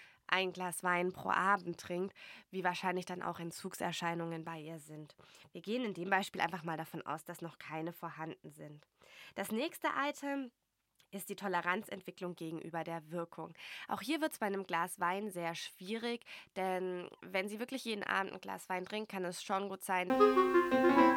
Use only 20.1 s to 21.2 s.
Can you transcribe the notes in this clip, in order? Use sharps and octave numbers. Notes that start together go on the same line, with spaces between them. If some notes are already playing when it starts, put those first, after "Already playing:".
Already playing: C4
G#4
F#4
F4
C4
F4
C#4
C4 E4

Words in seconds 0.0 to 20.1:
ein Glas Wein pro Abend trinkt, wie wahrscheinlich dann auch Entzugserscheinungen bei ihr sind. Wir gehen in dem Beispiel einfach mal davon aus, dass noch keine vorhanden sind. Das nächste Item ist die Toleranzentwicklung gegenüber der Wirkung. Auch hier wird es bei einem Glas Wein sehr schwierig, denn wenn Sie wirklich jeden Abend ein Glas Wein trinken, kann es schon gut sein,